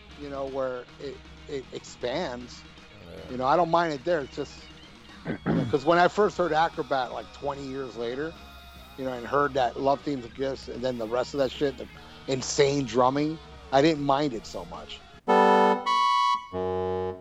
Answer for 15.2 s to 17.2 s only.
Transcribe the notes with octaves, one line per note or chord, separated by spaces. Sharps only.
G3 B3 A4
B5 C#6
F#2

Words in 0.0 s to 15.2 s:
you know, where it it expands. You know, I don't mind it there. It's just because when I first heard Acrobat like 20 years later, you know, and heard that Love Theme from Kiss and then the rest of that shit, the insane drumming, I didn't mind it so much.